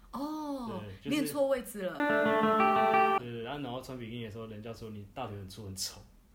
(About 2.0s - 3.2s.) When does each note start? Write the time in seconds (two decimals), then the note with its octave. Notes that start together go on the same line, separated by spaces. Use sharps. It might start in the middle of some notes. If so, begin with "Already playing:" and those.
Already playing: D4
2.10 A3
2.26 A3
2.43 A3
2.60 G4
2.76 A3
2.94 G4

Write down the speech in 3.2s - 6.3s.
对对，然后然后穿比基尼的时候，人家说你大腿很粗很丑，